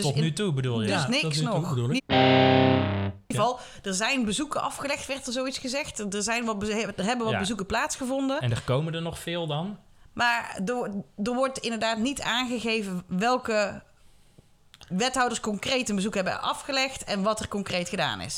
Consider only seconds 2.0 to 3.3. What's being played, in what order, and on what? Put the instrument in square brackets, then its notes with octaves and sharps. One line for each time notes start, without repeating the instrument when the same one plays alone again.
[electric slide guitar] G2 D#5 G5 [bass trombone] C3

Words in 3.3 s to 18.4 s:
geval, er zijn bezoeken afgelegd, werd er zoiets gezegd. Er, zijn wat, er hebben wat Ja. bezoeken plaatsgevonden. En er komen er nog veel dan? Maar er, er wordt inderdaad niet aangegeven welke wethouders concreet een bezoek hebben afgelegd en wat er concreet gedaan is.